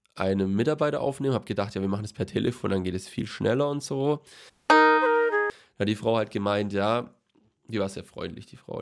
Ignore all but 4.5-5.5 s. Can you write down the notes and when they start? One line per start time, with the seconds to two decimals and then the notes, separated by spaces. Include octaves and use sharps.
4.70 D#4 A#4
5.01 C5
5.06 A#4
5.31 G#4